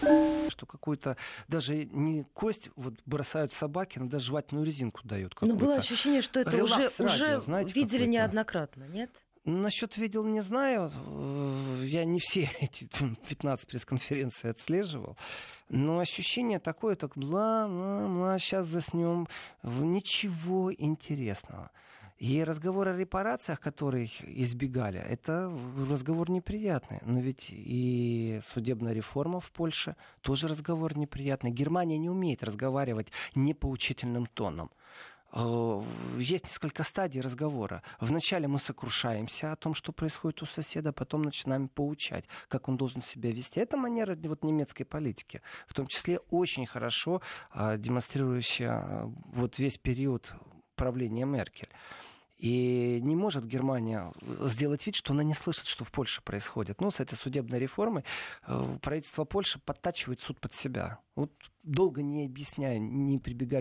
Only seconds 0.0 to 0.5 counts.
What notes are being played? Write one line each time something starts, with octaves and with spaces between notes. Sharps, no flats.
C#4 D#4 D5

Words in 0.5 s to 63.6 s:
что какую-то даже не кость вот бросают собаки, но даже жевательную резинку дают. Ну, было ощущение, что это Релакс уже, радио, уже знаете, видели неоднократно, нет? Насчет видел не знаю. Я не все эти 15 пресс-конференций отслеживал. Но ощущение такое, так бла, бла, бла, сейчас заснем. Ничего интересного. И разговор о репарациях, которые избегали, это разговор неприятный. Но ведь и судебная реформа в Польше тоже разговор неприятный. Германия не умеет разговаривать непоучительным тоном э, есть несколько стадий разговора. Вначале мы сокрушаемся о том, что происходит у соседа, потом начинаем поучать, как он должен себя вести. Это манера вот, немецкой политики, в том числе очень хорошо э, демонстрирующая э, вот весь период правления Меркель. И не может Германия сделать вид, что она не слышит, что в Польше происходит. Ну, с этой судебной реформой э, правительство Польши подтачивает суд под себя. Вот долго не объясняя, не прибегая